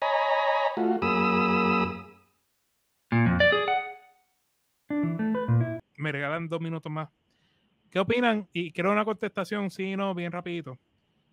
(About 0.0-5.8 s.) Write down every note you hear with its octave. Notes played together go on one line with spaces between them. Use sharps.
C#5 D#5 G#5 A#5 B5
A3 F4 F#4
F#2 A#3 G#4 B5 D#6 E6
A#2
F2
D5
G#4
F#5
D4
E3
A3
B4
A#2
E4